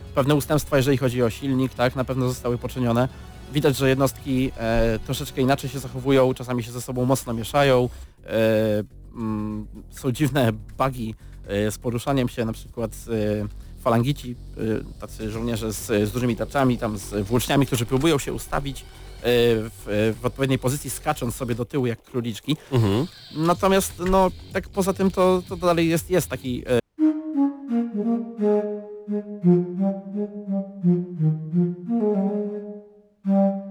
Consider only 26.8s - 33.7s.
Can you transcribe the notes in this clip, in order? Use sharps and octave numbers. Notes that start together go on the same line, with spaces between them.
D#4
C#4
A#3
G#3
A#3
G#3
G#3
F3
G3
G#3
G3
F3
D#3
F3
A#3
G#3
G3
G#3
G3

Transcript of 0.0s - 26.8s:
pewne ustępstwa, jeżeli chodzi o silnik, tak? Na pewno zostały poczynione. Widać, że jednostki e, troszeczkę inaczej się zachowują, czasami się ze sobą mocno mieszają. E, mm, są dziwne bugi e, z poruszaniem się, na przykład e, falangici, y, tacy żołnierze z, z dużymi tarczami, tam z włóczniami, którzy próbują się ustawić y, w, w odpowiedniej pozycji, skacząc sobie do tyłu jak króliczki. Mhm. Natomiast no tak poza tym to, to dalej jest, jest taki